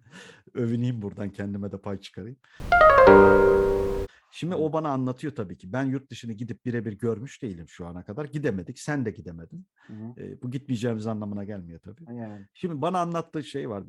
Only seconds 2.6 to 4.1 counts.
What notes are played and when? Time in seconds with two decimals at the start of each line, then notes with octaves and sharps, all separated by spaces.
2.72 F5
2.81 D#5
2.90 C#5
2.98 C5
3.07 G2 G3 A#4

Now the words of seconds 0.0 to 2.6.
Övüneyim buradan kendime de pay çıkarayım.